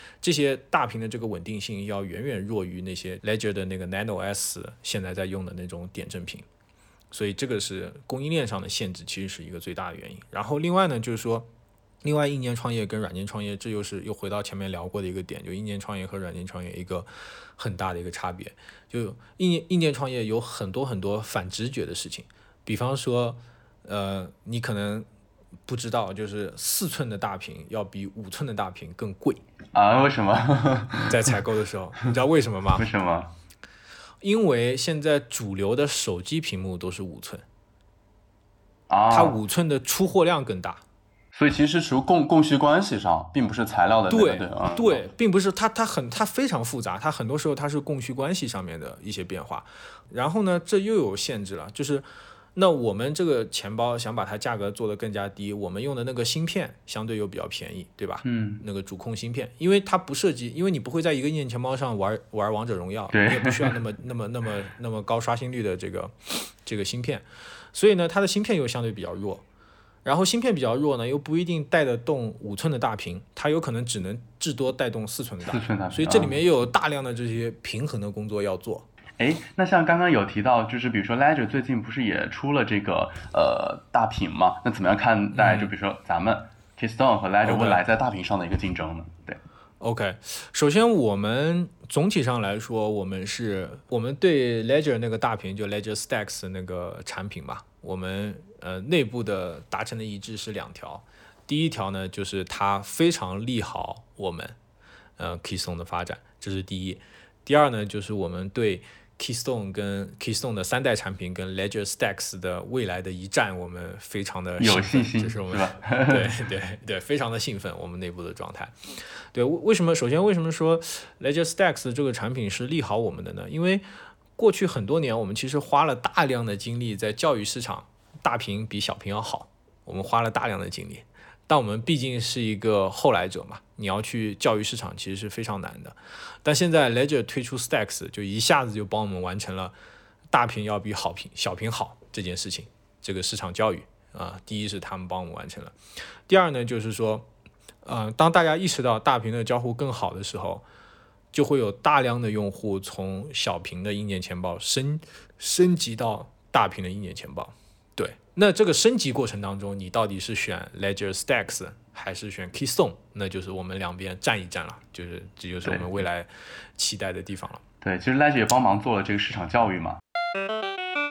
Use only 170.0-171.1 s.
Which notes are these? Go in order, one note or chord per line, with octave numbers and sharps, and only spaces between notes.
F5
G3
A3
G4
F#4
D4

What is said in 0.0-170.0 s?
这些大屏的这个稳定性要远远弱于那些 Ledger 的那个 Nano S 现在在用的那种点阵屏，所以这个是供应链上的限制，其实是一个最大的原因。然后另外呢，就是说，另外硬件创业跟软件创业，这又是又回到前面聊过的一个点，就硬件创业和软件创业一个很大的一个差别，就硬件硬件创业有很多很多反直觉的事情，比方说。呃，你可能不知道，就是四寸的大屏要比五寸的大屏更贵啊？为什么？在采购的时候，你知道为什么吗？为什么？因为现在主流的手机屏幕都是五寸啊，它五寸的出货量更大，所以其实属于供供需关系上，并不是材料的对对对，并不是它它很它非常复杂，它很多时候它是供需关系上面的一些变化，然后呢，这又有限制了，就是。那我们这个钱包想把它价格做得更加低，我们用的那个芯片相对又比较便宜，对吧？嗯，那个主控芯片，因为它不涉及，因为你不会在一个硬件钱包上玩玩王者荣耀，你也不需要那么那么那么那么高刷新率的这个这个芯片，所以呢，它的芯片又相对比较弱，然后芯片比较弱呢，又不一定带得动五寸的大屏，它有可能只能至多带动四寸的大屏，所以这里面又有大量的这些平衡的工作要做。哎，那像刚刚有提到，就是比如说 Ledger 最近不是也出了这个呃大屏嘛？那怎么样看待？就比如说咱们 Keystone 和 Ledger 未来在大屏上的一个竞争呢？对，OK，首先我们总体上来说，我们是我们对 Ledger 那个大屏就 Ledger Stacks 那个产品吧，我们呃内部的达成的一致是两条。第一条呢，就是它非常利好我们 呃 Keystone 的发展，这是第一。第二呢，就是我们对 Keystone 跟 Keystone 的三代产品跟 Ledger Stacks 的未来的一战，我们非常的有信心，这是我们 对对对，非常的兴奋，我们内部的状态。对，为什么？首先，为什么说 Ledger Stacks 这个产品是利好我们的呢？因为过去很多年，我们其实花了大量的精力在教育市场，大屏比小屏要好，我们花了大量的精力。但我们毕竟是一个后来者嘛，你要去教育市场其实是非常难的。但现在 Ledger 推出 Stacks，就一下子就帮我们完成了 大屏要比好屏小屏好这件事情。这个市场教育啊，第一是他们帮我们完成了，第二呢就是说，呃，当大家意识到大屏的交互更好的时候，就会有大量的用户从小屏的硬件钱包升升级到大屏的硬件钱包。对，那这个升级过程当中，你到底是选 Ledger Stacks 还是选 Keystone？那就是我们两边站一站了，就是这就是我们未来期待的地方了。对，其实 Ledger 也帮忙做了这个市场教育嘛。